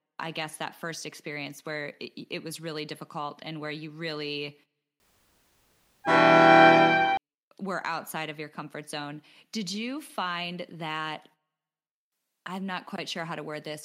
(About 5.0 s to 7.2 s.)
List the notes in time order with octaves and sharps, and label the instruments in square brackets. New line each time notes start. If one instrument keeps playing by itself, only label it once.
[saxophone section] G2 B2 E3 [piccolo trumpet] G5